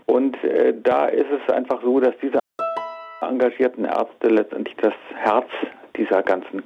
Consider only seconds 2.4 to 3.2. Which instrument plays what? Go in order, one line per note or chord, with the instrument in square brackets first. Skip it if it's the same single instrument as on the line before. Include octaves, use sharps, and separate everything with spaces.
[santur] E5
B5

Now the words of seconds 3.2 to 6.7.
engagierten Ärzte letztendlich das Herz dieser ganzen